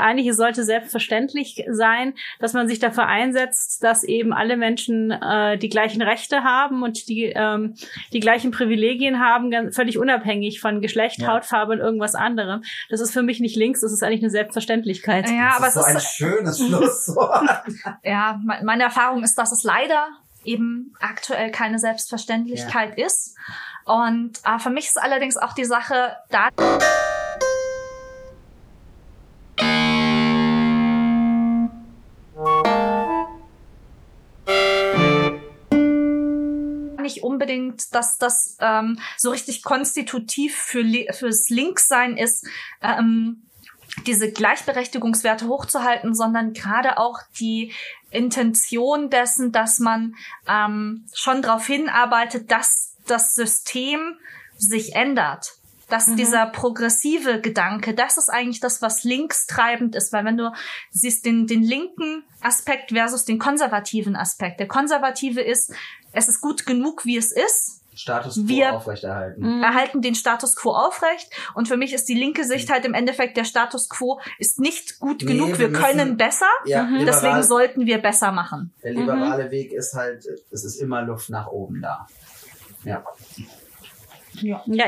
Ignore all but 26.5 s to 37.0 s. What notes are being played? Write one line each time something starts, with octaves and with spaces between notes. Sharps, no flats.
A1 A2 D3
D5 D#5 F5 G5
C5
A#3 D#5
D#3
C#6
G#3 A#3 A5
E4
G3 E5 F5
D3 F3 A4 D5
D4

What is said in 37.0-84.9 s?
nicht unbedingt, dass das ähm, so richtig konstitutiv für fürs Linkssein ist, ähm, diese Gleichberechtigungswerte hochzuhalten, sondern gerade auch die Intention dessen, dass man ähm, schon darauf hinarbeitet, dass das System sich ändert. Dass Mhm. dieser progressive Gedanke, das ist eigentlich das, was linkstreibend ist, weil wenn du siehst den, den linken Aspekt versus den konservativen Aspekt. Der konservative ist, es ist gut genug, wie es ist, Status quo Wir- aufrechterhalten. Mhm. erhalten den Status quo aufrecht. Und für mich ist die linke Sicht halt im Endeffekt, der Status quo ist nicht gut Nee, genug, wir wir können müssen- besser, Ja, Mhm. liberal, deswegen sollten wir besser machen. der liberale Weg ist halt, es ist immer Luft nach oben da. Ja. Ja,